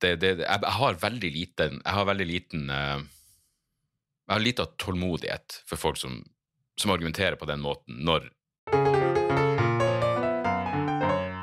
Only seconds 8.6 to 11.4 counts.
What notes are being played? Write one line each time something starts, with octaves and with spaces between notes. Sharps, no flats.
A4
C#3 G#4
G#4
G4
F3
G#4
C#3
A4
A#2
C#5
F3
D5
B3
E5
F#2 F5
G#5
D3
G5
F#2 C5
C#5